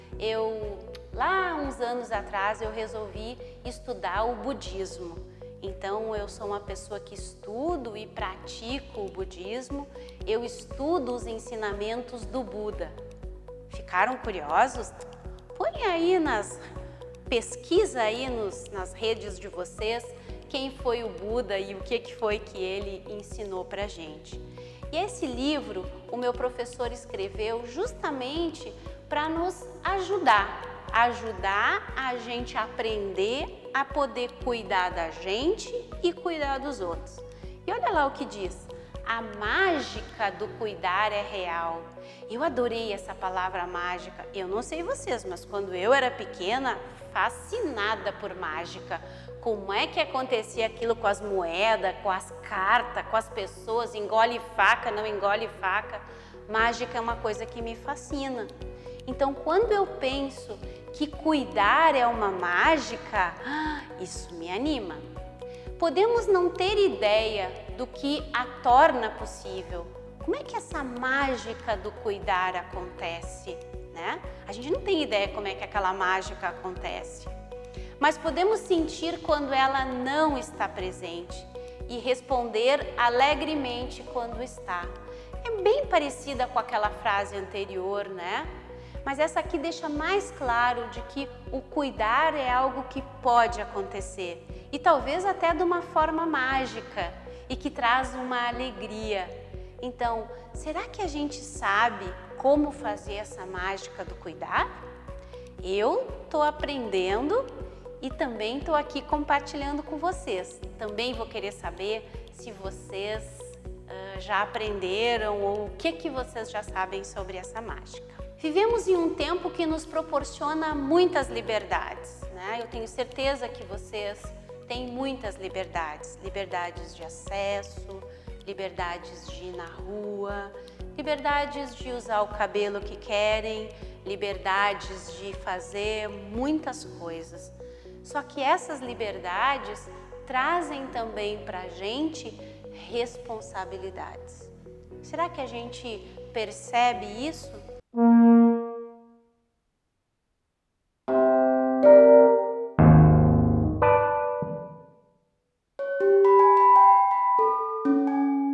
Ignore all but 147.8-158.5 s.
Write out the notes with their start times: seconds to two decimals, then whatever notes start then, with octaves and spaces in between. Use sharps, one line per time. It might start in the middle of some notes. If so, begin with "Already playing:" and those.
147.96 A#3
151.08 C3 G4
151.83 G4 A#4 D5
152.79 G#1 D#2
153.82 B4 D5 A5
155.79 C#5
156.00 G4
156.25 B5
156.39 G#5
156.57 B5
156.76 G5
157.11 B5
157.39 A4
157.85 C#4
158.07 G#5